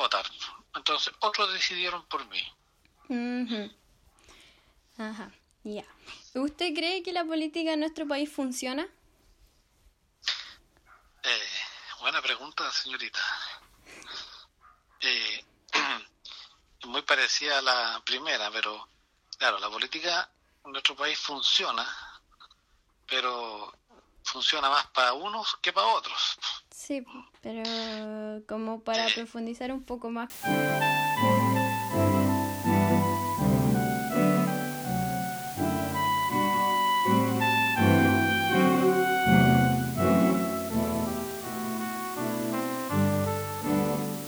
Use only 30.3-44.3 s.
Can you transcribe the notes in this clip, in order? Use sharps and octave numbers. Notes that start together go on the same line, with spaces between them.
D3 G3 C4 E4 G5
A5
A2 G3 C4 B5
A5
G2 D3 G3 C4 E4 B5
A5
G2 E3 G3 B3 A5
B5
D2 C3 G3 G5
F#5
D3 F#3 B3 D4 E5
G5
D2 C3 F#3 F#5
F#2 D3 A3 E4 G5
B5
B2 G3 D4 F#4 B5
A2 G3 C4 F#4
A5
G2 E3 A3 C4 F#4 G5
D3 F#3 C4 F#4
F#5
E2 C3 F#3 A3
F#2 E3 A3 C4 F#4 E5
E5
E2 B2 A3 E4 A4
G4
B2 A3 E4 F#4
F#4
B2 A3 D4 E4
C4
G2 D3 G3 D4
A4
D2 D3 G3 B3 D4 A4